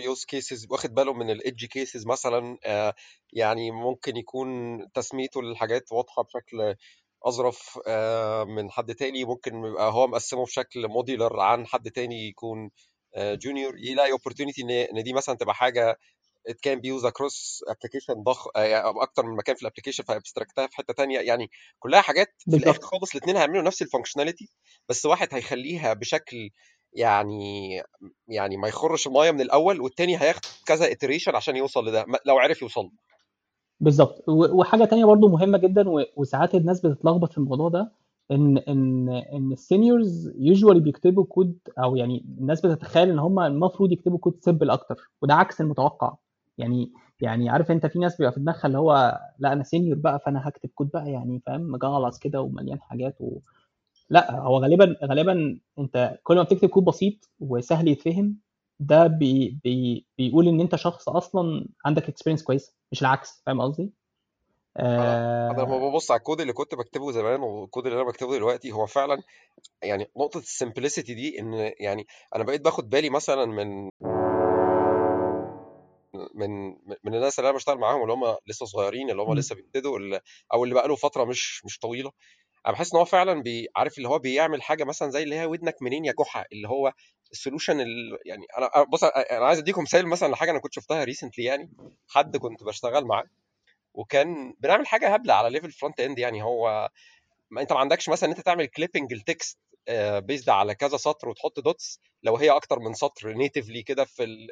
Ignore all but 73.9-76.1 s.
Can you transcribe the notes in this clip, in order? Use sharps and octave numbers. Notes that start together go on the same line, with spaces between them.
F#2 A2 D3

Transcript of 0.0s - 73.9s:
use cases واخد باله من ال edge cases مثلا آه، يعني ممكن يكون تسميته للحاجات واضحة بشكل أظرف آه، من حد تاني. ممكن يبقى هو مقسمه بشكل modular عن حد تاني يكون junior يلاقي opportunity ان إن دي مثلا تبقى حاجة it can be used across application آه، يعني أكتر من مكان في ال application ف abstract ها في حتة تانية. يعني كلها حاجات في الآخر بالظبط خالص الاثنين هيعملوا نفس ال functionality بس واحد هيخليها بشكل يعني يعني ما يخرش المايه من الأول والتاني هياخد كذا iteration عشان يوصل لده لو عرف يوصل له. بالظبط وحاجة تانية برضو مهمة جدا وساعات الناس بتتلخبط في الموضوع ده إن إن إن ال seniors usually بيكتبوا كود أو يعني الناس بتتخيل إن هم المفروض يكتبوا code simple أكتر وده عكس المتوقع. يعني يعني عارف انت في ناس بيبقى في دماغها اللي هو لا أنا senior بقى فأنا هكتب كود بقى يعني فاهم مجعلص كده ومليان حاجات و... لا هو غالبا غالبا انت كل ما بتكتب كود بسيط وسهل يتفهم ده بي بي بيقول إن أنت شخص أصلا عندك experience كويسة مش العكس فاهم قصدي؟ أنا أنا لما آه ببص على الكود اللي كنت بكتبه زمان والكود اللي أنا بكتبه دلوقتي هو فعلا يعني نقطة ال simplicity دي إن يعني أنا بقيت باخد بالي مثلا من